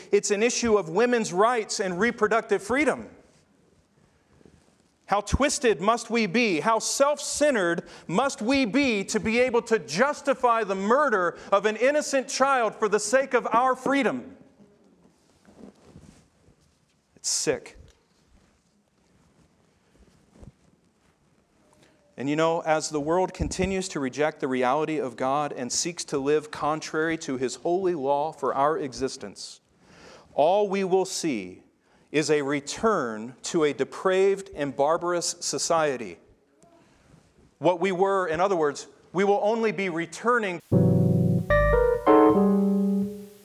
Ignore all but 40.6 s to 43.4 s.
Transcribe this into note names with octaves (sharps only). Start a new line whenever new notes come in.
G#2 C3 E3 F#3
G#1 D5 A#6
A#4 B4
D#4 G#4 A4 C#5 F#5 C6
G3 G#4